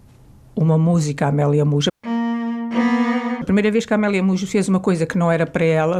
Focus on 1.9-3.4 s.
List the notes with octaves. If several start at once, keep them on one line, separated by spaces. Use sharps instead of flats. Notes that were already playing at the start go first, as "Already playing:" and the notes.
A#3
A#3 B3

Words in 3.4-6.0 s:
A primeira vez que a Amélia Mujo fez uma coisa que não era para ela